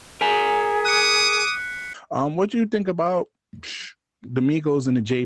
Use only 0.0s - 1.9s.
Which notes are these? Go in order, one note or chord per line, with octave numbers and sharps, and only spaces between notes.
G#4 A#4 G#5 A#5 B6
D6 D#6 F#6 C#7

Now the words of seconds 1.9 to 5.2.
Um, what do you think about the Migos and the J.